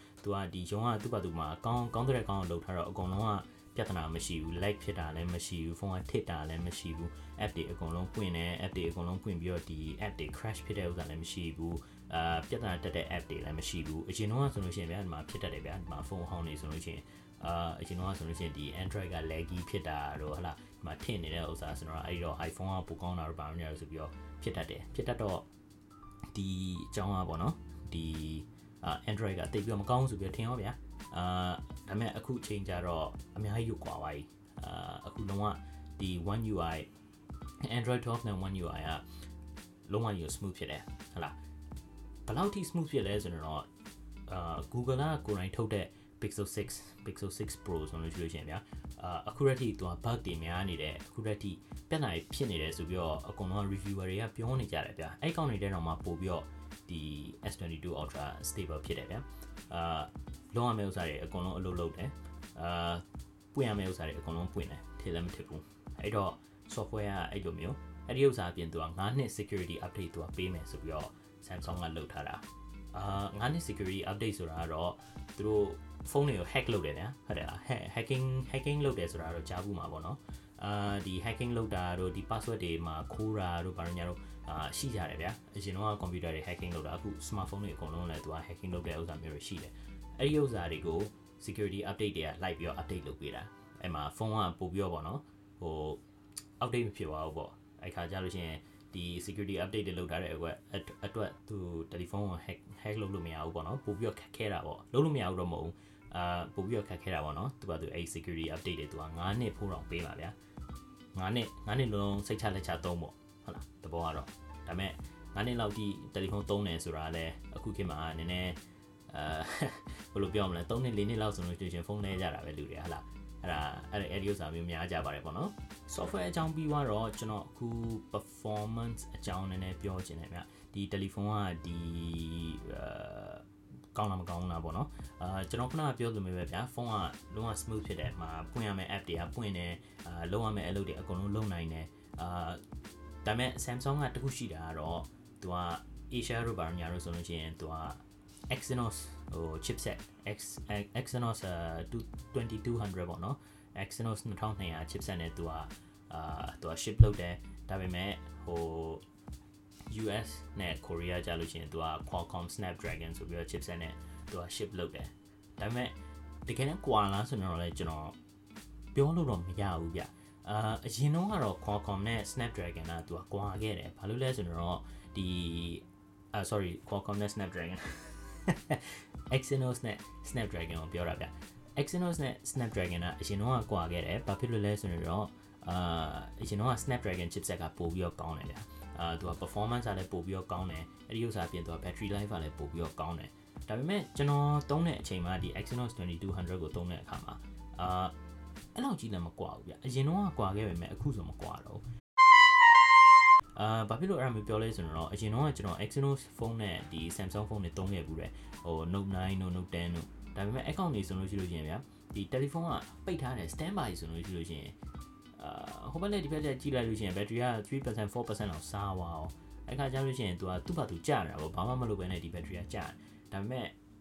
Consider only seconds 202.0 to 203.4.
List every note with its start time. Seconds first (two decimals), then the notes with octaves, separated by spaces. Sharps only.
202.18 C6
202.33 B5
202.61 A#5
202.74 C6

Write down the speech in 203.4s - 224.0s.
အာဘာဖြစ်လို့အဲ့လိုမျိုးပြောလဲဆိုတော့အရင်တော့ကျွန်တော် Exynos ဖုန်းနဲ့ဒီ Samsung ဖုန်းတွေသုံးခဲ့ဘူးတယ် ဟို Note 9တို့ Note 10တို့ဒါပေမဲ့အကောင့်တွေဆိုလို့ရှိလို့ရှိရင်ဗျာ ဒီတယ်လီဖုန်းက ပိတ်ထားတယ် standby ဆိုလို့ရှိလို့ရှိရင် အာဟိုဘက်လည်းဒီဘက်လည်းကြည့်လိုက်လို့ရှိရင် battery က3% 4%လောက်စားသွားအောင် အဲ့ခါကျလို့ရှိရင် तू ကသူ့ဘာသူကြာနေတာပေါ့ဘာမှမလုပ်ဘဲနဲ့ဒီ battery ကကြာ ဒါပေမဲ့